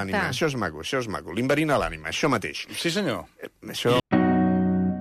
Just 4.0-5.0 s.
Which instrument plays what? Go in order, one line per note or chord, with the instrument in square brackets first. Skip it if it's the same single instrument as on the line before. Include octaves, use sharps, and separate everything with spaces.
[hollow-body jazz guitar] F#2 B2 D#4 F#4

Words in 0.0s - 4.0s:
l'ànima. Això és maco, això és maco. Li enverina l'ànima, això mateix. Sí, senyor. Això...